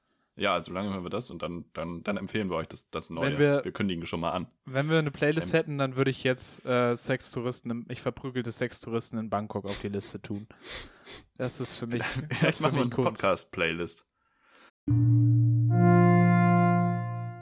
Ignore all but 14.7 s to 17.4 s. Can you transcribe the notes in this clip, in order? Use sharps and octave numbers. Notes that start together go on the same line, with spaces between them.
A#2 D4
F3 F4